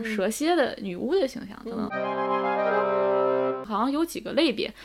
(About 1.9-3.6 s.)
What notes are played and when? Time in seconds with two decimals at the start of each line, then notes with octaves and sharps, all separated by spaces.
1.91 C3 G3 C4 D#5 G5
2.03 G#5 C6
2.17 G#5 C6
2.30 G#5 C6
2.43 F5 G#5
2.57 D#5 G5
2.65 A#4
2.70 G#4 C5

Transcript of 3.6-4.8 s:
好像有几个类别。